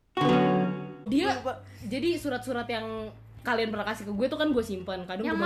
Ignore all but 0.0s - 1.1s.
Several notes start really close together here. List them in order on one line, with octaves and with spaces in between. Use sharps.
F#4 D3 B3 F#3 C#4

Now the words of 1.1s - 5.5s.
dia lupa. jadi surat-surat yang kalian pernah kasih ke gue tuh kan gue simpan kadang Yang gue